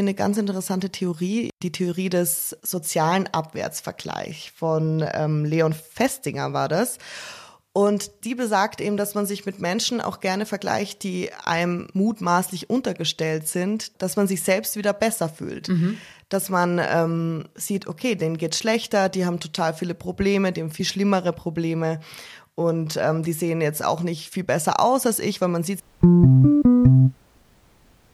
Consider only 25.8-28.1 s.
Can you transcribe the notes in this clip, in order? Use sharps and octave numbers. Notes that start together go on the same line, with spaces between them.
F3
C3
D4
B3
C3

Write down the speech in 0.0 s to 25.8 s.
eine ganz interessante Theorie, die Theorie des sozialen Abwärtsvergleich von ähm, Leon Festinger war das. Und die besagt eben, dass man sich mit Menschen auch gerne vergleicht, die einem mutmaßlich untergestellt sind, dass man sich selbst wieder besser fühlt. Mhm. Dass man ähm, sieht, okay, denen geht schlechter, die haben total viele Probleme, die haben viel schlimmere Probleme. Und ähm, die sehen jetzt auch nicht viel besser aus als ich, weil man sieht